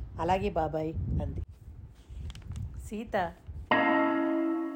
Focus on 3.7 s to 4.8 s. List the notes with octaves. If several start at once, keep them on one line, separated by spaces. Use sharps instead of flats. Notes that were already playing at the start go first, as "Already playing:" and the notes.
C#4 E4 D#5 F5 A5